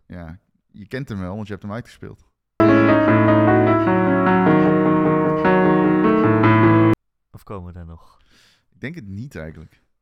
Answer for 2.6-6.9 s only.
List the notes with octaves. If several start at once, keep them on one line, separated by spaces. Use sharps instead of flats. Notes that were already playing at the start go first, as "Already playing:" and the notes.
Already playing: A2 G#3 E4
C#4
D#4
A2
D#4
F#4
E4
F#3
C#4
F#3
D#3
D#3
D#3
D#3
D#3
F#3
D#3
D#3
A3
A2
A2
E3